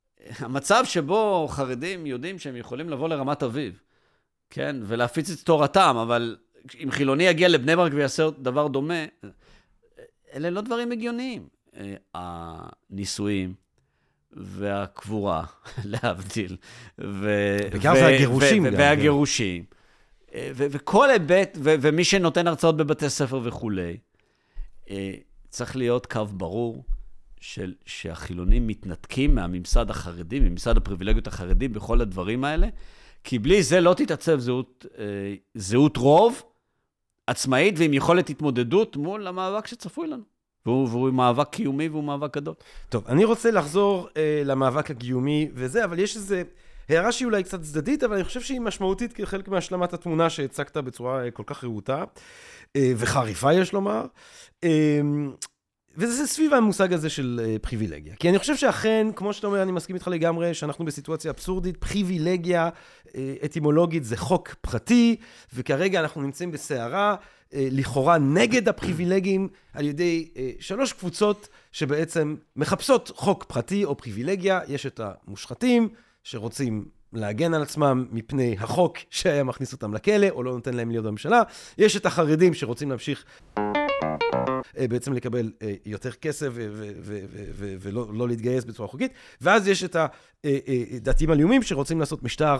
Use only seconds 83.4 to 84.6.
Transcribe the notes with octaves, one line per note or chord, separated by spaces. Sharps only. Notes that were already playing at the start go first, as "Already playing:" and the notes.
G#2
D4
C#5
D#2
A#4
B1
C3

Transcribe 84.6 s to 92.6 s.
אה, בעצם לקבל אה, יותר כסף ולא לא להתגייס בצורה חוקית, ואז יש את הדתיים הלאומיים שרוצים לעשות משטר,